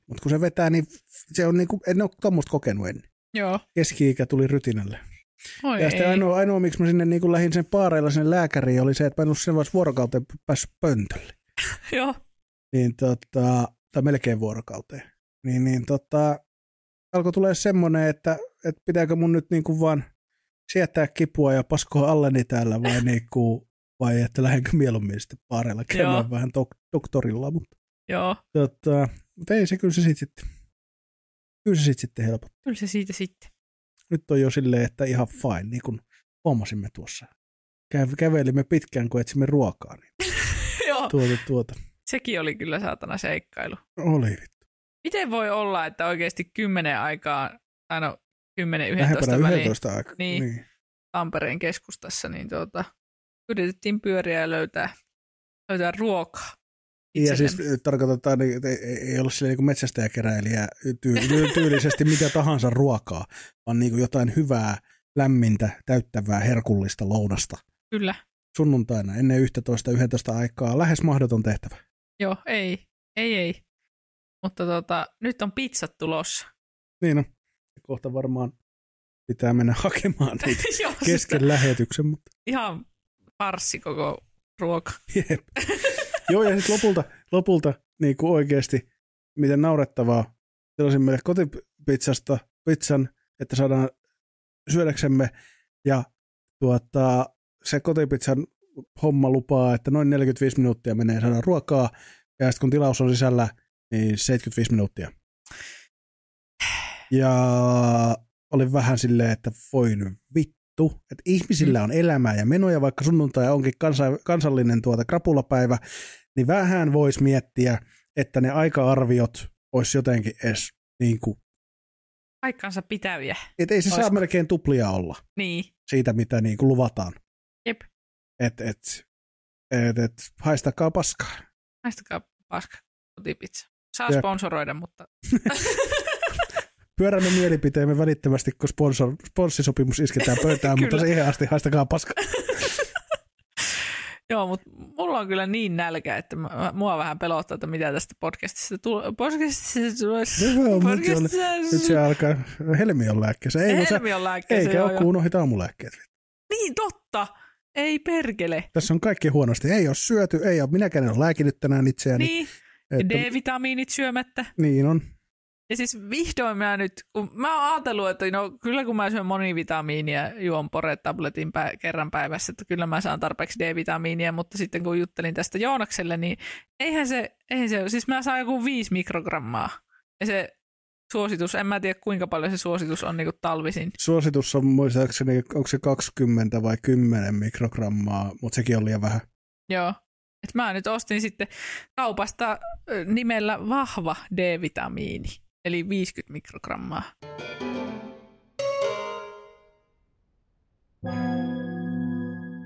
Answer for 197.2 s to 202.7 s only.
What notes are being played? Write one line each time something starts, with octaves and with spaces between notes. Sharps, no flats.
D3
A#4 B4 D5 F5
A3 B3 G4 C5 C#5 G#5
A3 D4 A#4 C5
C3 A3
C#5
G#3 A#4
G#2 F3 B3 G#6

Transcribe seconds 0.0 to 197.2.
Mutta kun se vetää, niin se on niinku, en ole tuommoista kokenut ennen. joo. Keski-ikä tuli rytinälle. Oi Ja sitten ainoa, ainoa, miksi mä sinne niin lähdin sen paareilla sinne lääkäriin, oli se, että mä en ollut sen vaiheessa vuorokauteen päässyt pöntölle. Joo, Niin tota, tai melkein vuorokauteen. Niin, niin tota, alkoi tulee semmoinen, että, että pitääkö mun nyt niin kuin vaan sietää kipua ja paskoa alleni täällä vai, niin kuin, vai että lähdenkö mieluummin sitten paareilla käymään Joo. vähän dok- doktorilla. Mutta, joo. tota, mutta ei se kyllä se sit sitten, kyllä se sit sitten helpot. Kyllä se siitä sitten. Nyt on jo silleen, että ihan fine, niin kuin huomasimme tuossa. Kä- kävelimme pitkään, kun etsimme ruokaa. Niin joo, tuota, tuota. sekin oli kyllä saatana seikkailu. Oli vittu. Miten voi olla, että oikeasti kymmenen aikaa, tai no 10-11 Lähempänä väliin 11 aikaa. Niin. niin. Tampereen keskustassa, niin tuota, yritettiin pyöriä ja löytää, löytää ruokaa. Ja siis itsellemme. tarkoitetaan, niin, että ei, ei ole sille niin metsästäjäkeräilijä tyy- tyy- tyylisesti mitä tahansa ruokaa, vaan niin kuin jotain hyvää, lämmintä, täyttävää, herkullista lounasta. Kyllä. Sunnuntaina ennen 11-11 aikaa lähes mahdoton tehtävä. Joo, ei, ei, ei. Mutta tota, nyt on pizzat tulossa. Niin on. Kohta varmaan pitää mennä hakemaan niitä Joo, kesken lähetyksen, mutta Ihan farssi koko ruoka. jep. Joo, ja sitten lopulta, lopulta niin kuin oikeasti, miten naurettavaa, tilasimme kotipizzasta pizzan, että saadaan syödäksemme, ja tuota, se kotipizzan homma lupaa, että noin 45 minuuttia menee saada ruokaa, ja sitten kun tilaus on sisällä, niin 75 minuuttia. Ja oli vähän silleen, että voi nyt vittu, että ihmisillä on elämää ja menoja, vaikka sunnuntai onkin kansa, kansallinen tuota krapulapäivä, niin vähän voisi miettiä, että ne aika-arviot olisi jotenkin edes niin kuin, Paikkansa pitäviä. että ei se saa Olisiko? melkein tuplia olla Niin, siitä, mitä niin kuin luvataan. Jep. Et, et, et, et, haistakaa paskaa. haistakaa paska kotipizza. Saa Jep. sponsoroida, mutta Pyörämme mielipiteemme välittömästi, kun sponsor, sponssisopimus isketään pöytään, mutta siihen asti haistakaa paskaa. joo, mutta mulla on kyllä niin nälkä, että mä, mua vähän pelottaa, että mitä tästä podcastista tulee. Podcastista tulee. Nyt, on, nyt se alkaa, Helmi on lääkkeessä. Ei, Helmi on lääkkeessä. eikä ole kun unohdit aamulääkkeet. Niin, totta. ei perkele. Tässä on kaikki huonosti. Ei ole syöty, ei ole minäkään en ole lääkinyt tänään itseäni. Niin, että, D-vitamiinit syömättä. niin on. Ja siis vihdoin mä nyt, kun mä oon ajatellut, että no kyllä kun mä syön monivitamiinia, juon pore-tabletin pä- kerran päivässä, että kyllä mä saan tarpeeksi D-vitamiinia, mutta sitten kun juttelin tästä Joonakselle, niin eihän se, eihän se, siis mä saan joku 5 mikrogrammaa. Ja se suositus, en mä tiedä kuinka paljon se suositus on niin talvisin. Suositus on muistaakseni, onko se 20 vai 10 mikrogrammaa, mutta sekin on liian vähän. Joo. Et mä nyt ostin sitten kaupasta nimellä vahva D-vitamiini, eli 50 mikrogrammaa.